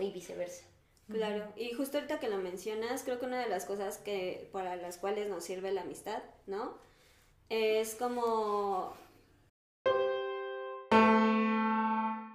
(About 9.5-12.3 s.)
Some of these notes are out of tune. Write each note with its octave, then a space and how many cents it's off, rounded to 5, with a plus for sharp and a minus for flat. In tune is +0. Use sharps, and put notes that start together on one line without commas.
G4 +0 C5 -5
A3 +0 C4 -45 A4 +30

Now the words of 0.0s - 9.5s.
Y viceversa. Claro, y justo ahorita que lo mencionas, creo que una de las cosas que para las cuales nos sirve la amistad, ¿no? Es como...